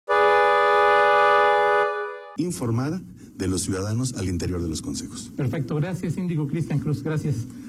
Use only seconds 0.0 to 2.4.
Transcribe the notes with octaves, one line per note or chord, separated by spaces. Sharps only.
G#4 B4 D5